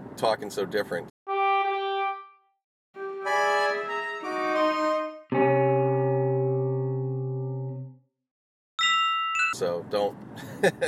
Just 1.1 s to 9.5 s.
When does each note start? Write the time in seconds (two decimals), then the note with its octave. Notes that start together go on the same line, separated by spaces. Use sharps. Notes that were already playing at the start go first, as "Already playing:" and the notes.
1.28 G4
1.63 G4
2.95 G4
3.26 G#4 D5 E5 G#5 B5
3.88 A#5
4.24 D#4 F#4 D6
4.55 D#5 C6
5.32 C3 C#4
8.79 E6 B6 F7
9.35 F#6 E7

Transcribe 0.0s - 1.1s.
talking so different.